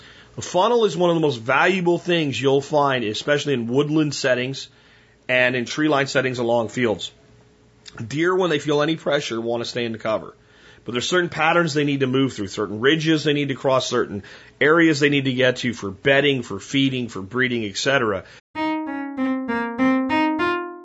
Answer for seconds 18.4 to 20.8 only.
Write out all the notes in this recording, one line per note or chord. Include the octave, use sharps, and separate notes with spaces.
D#4
C#4
C4
A#3
C4
D#4
F4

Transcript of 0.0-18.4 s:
A funnel is one of the most valuable things you'll find, especially in woodland settings and in tree line settings along fields. Deer, when they feel any pressure, want to stay in the cover. But there's certain patterns they need to move through, certain ridges they need to cross, certain areas they need to get to for bedding, for feeding, for breeding, etc.